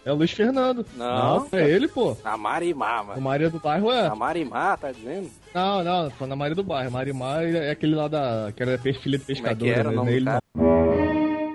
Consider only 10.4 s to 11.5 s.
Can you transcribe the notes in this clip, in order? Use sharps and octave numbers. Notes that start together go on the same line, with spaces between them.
E2
D#4